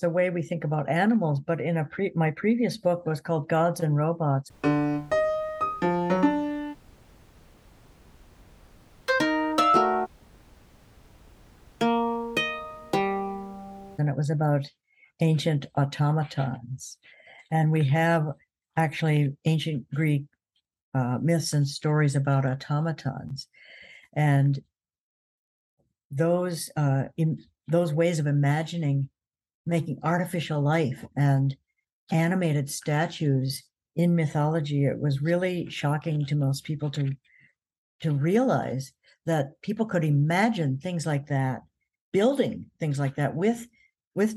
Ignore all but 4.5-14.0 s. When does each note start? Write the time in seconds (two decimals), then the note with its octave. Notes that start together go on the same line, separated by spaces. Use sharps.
4.64 D3
5.11 D#5
5.61 D#6
5.82 F3
6.10 F#3
6.23 D4
9.08 C5
9.20 D#4 A#4
9.58 D5 E5 F5 E6
9.74 A3 F#4 A#4
11.81 A#3
12.37 D#5
12.93 G3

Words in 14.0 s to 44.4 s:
and it was about ancient automatons. And we have actually ancient Greek uh, myths and stories about automatons, and those uh, in, those ways of imagining making artificial life and animated statues in mythology. It was really shocking to most people to to realize that people could imagine things like that, building things like that with with